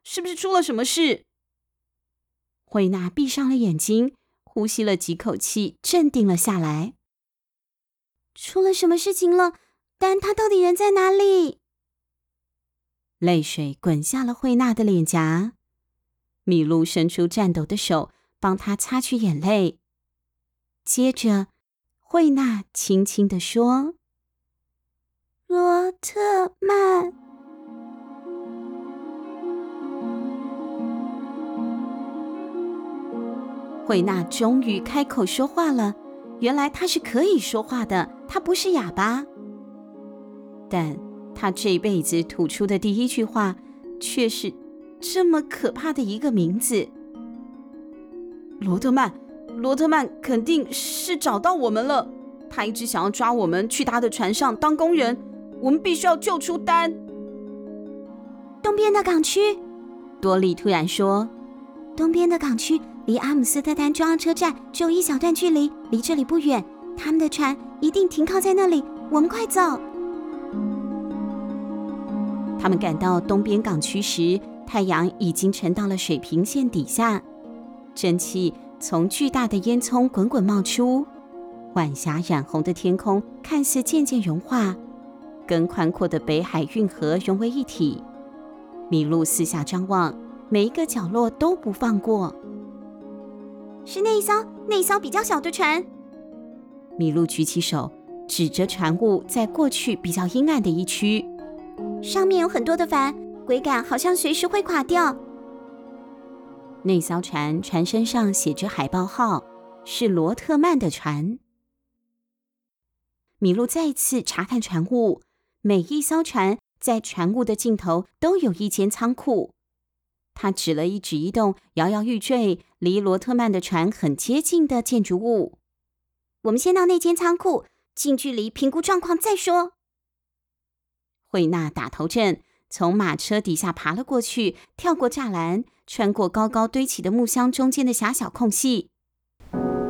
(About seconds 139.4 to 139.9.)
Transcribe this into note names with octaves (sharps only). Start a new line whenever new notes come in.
C#2 C#3 F#3 G#3 B3